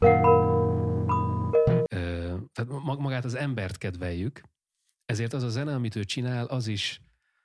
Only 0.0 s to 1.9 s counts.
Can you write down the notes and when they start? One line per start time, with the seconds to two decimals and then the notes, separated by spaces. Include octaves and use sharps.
0.02 F#2 A#2 D#3 A#4 F5 F#5
0.24 A#4 B5
1.09 B5 D#6
1.53 A#4 D#5
1.67 B2 E3 F3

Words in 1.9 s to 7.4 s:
tehát ma- magát az embert kedveljük, ezért az a zene, amit ő csinál, az is